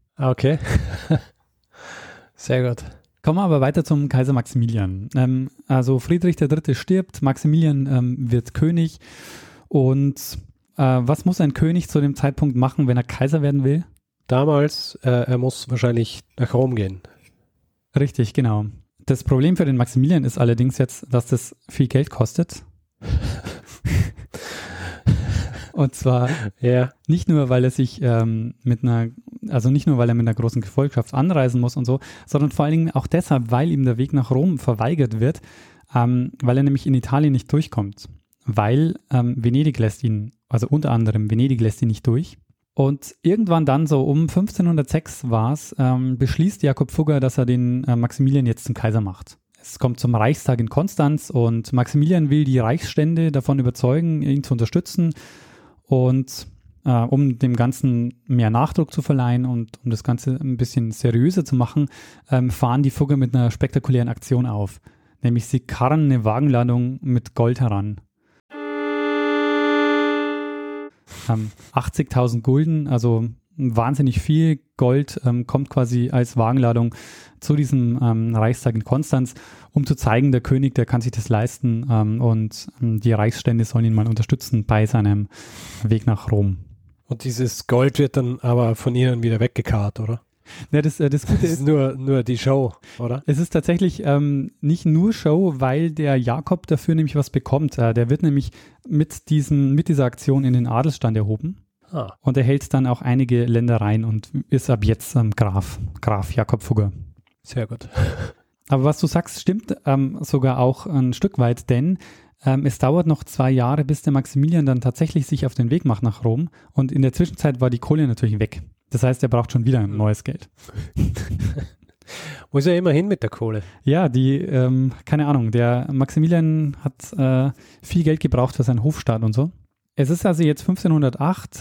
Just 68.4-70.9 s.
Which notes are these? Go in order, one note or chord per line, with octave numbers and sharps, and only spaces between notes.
D4 G#4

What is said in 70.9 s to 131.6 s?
ähm, 80.000 Gulden, also wahnsinnig viel Gold ähm, kommt quasi als Wagenladung zu diesem ähm, Reichstag in Konstanz, um zu zeigen, der König, der kann sich das leisten ähm, und ähm, die Reichsstände sollen ihn mal unterstützen bei seinem Weg nach Rom. Und dieses Gold wird dann aber von ihnen wieder weggekarrt, oder? Ja, das, äh, das Gute ist, ist nur, nur die Show, oder? Es ist tatsächlich ähm, nicht nur Show, weil der Jakob dafür nämlich was bekommt. Äh, der wird nämlich mit, diesem, mit dieser Aktion in den Adelsstand erhoben. Ah. Und er hält dann auch einige Ländereien und ist ab jetzt ähm, Graf, Graf Jakob Fugger. Sehr gut. Aber was du sagst, stimmt ähm, sogar auch ein Stück weit, denn ähm, es dauert noch zwei Jahre, bis der Maximilian dann tatsächlich sich auf den Weg macht nach Rom. Und in der Zwischenzeit war die Kohle natürlich weg. Das heißt, er braucht schon wieder ein neues Geld. Muss er immer hin mit der Kohle? Ja, die, ähm, keine Ahnung, der Maximilian hat äh, viel Geld gebraucht für seinen Hofstaat und so. Es ist also jetzt 1508.